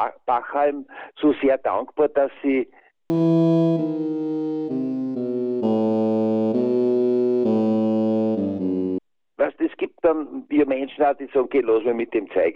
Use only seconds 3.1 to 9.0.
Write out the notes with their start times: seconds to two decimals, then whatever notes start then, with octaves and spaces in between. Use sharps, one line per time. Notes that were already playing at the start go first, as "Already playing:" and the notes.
Already playing: E3
3.78 D#3
4.70 C3
5.16 B2
5.62 A2
6.54 B2
7.45 A2
8.37 G2
8.60 F#2